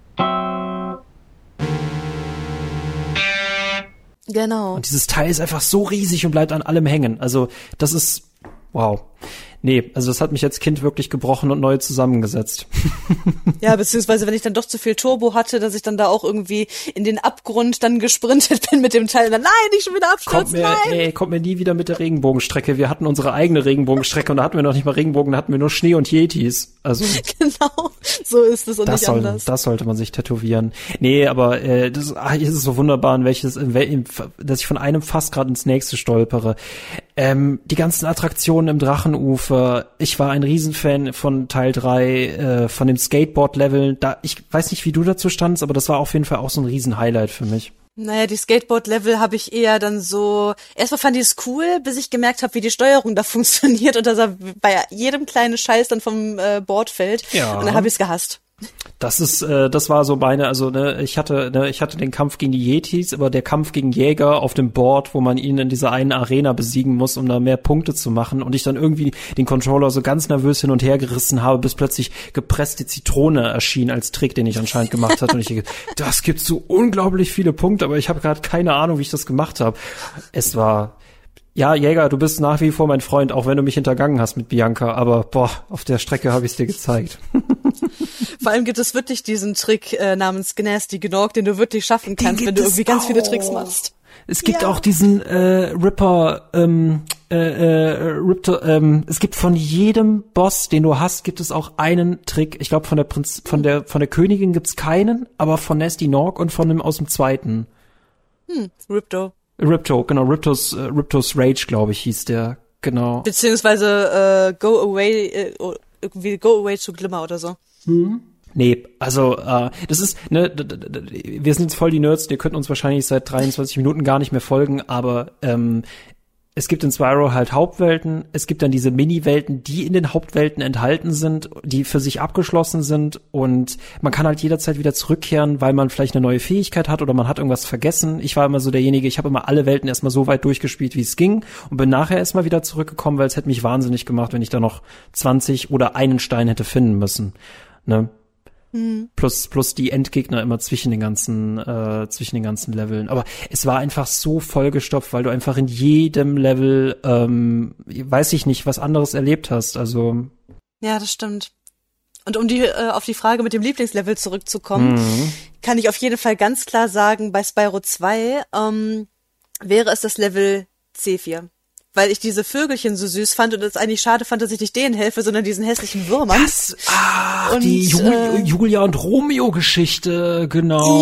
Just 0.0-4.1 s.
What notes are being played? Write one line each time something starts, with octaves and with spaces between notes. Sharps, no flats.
F#3 C4 E5
D#2 D3 D#3
G3